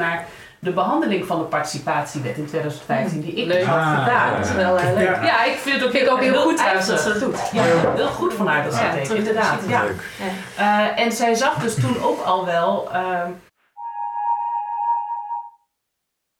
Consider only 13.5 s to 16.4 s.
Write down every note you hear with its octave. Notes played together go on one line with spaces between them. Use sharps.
G#5 A#5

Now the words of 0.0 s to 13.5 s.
naar de behandeling van de participatiewet in 2015. Die ik Leuk. had Ah, gedaan. Dat is wel eh, leuk. Ja. Ja, ik vind het ook, Vind ik ook heel goed trouwens dat ze dat doet. Ja, heel goed van haar dat ze dat deed, inderdaad. Ja. Leuk. Eh, en zij zag dus toen ook al wel, ehm,